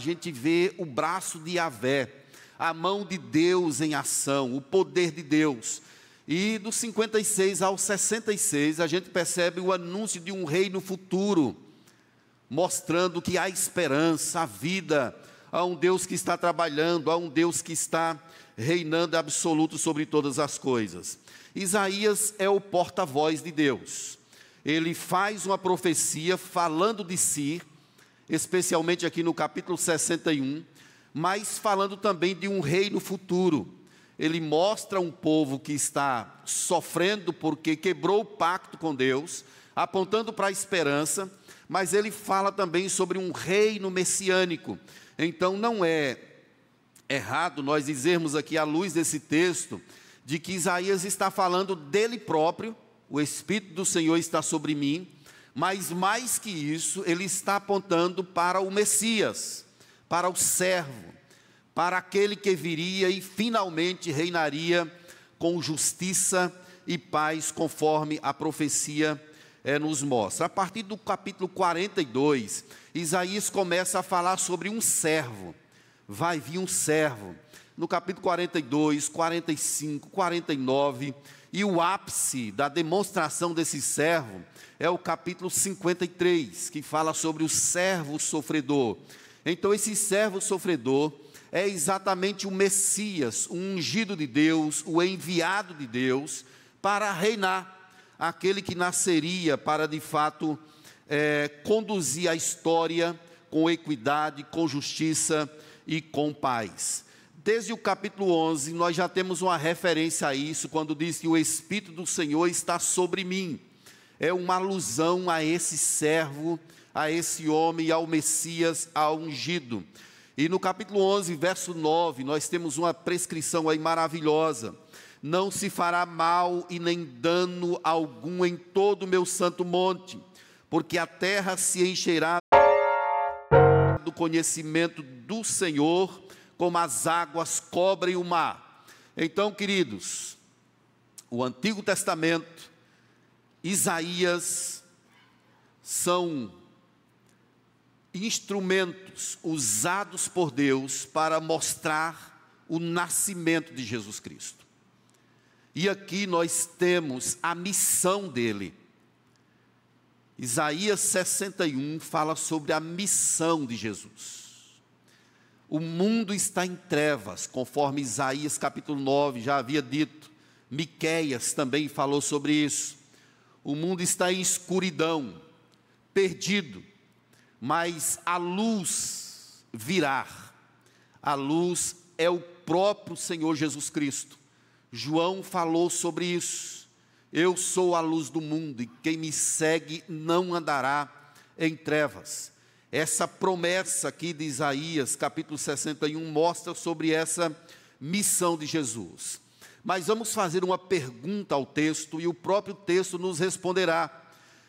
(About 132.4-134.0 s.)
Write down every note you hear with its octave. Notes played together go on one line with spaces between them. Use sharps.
G#4 C#5 D5 F5 A5 A#5
F#1 A#4 C5 F#5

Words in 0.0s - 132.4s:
gente vê o braço de Yahvé, a mão de Deus em ação, o poder de Deus. E do 56 ao 66, a gente percebe o anúncio de um reino futuro, mostrando que há esperança, há vida, há um Deus que está trabalhando, há um Deus que está reinando absoluto sobre todas as coisas. Isaías é o porta-voz de Deus ele faz uma profecia falando de si, especialmente aqui no capítulo 61, mas falando também de um reino futuro. Ele mostra um povo que está sofrendo porque quebrou o pacto com Deus, apontando para a esperança, mas ele fala também sobre um reino messiânico. Então não é errado nós dizermos aqui, à luz desse texto, de que Isaías está falando dele próprio o Espírito do Senhor está sobre mim, mas mais que isso, ele está apontando para o Messias, para o servo, para aquele que viria e finalmente reinaria com justiça e paz, conforme a profecia é, nos mostra. A partir do capítulo 42, Isaías começa a falar sobre um servo. Vai vir um servo. No capítulo 42, 45, 49 e o ápice da demonstração desse servo é o capítulo 53, que fala sobre o servo sofredor. Então, esse servo sofredor é exatamente o Messias, o ungido de Deus, o enviado de Deus para reinar, aquele que nasceria para de fato é, conduzir a história com equidade, com justiça e com paz. Desde o capítulo 11, nós já temos uma referência a isso, quando diz que o Espírito do Senhor está sobre mim. É uma alusão a esse servo, a esse homem, ao Messias, ao ungido. E no capítulo 11, verso 9, nós temos uma prescrição aí maravilhosa. Não se fará mal e nem dano algum em todo o meu santo monte, porque a terra se encherá